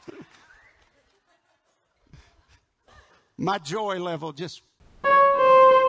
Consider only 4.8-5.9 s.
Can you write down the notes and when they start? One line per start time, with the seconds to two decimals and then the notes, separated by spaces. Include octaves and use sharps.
5.05 C#5
5.37 C5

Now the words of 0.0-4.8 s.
My joy level just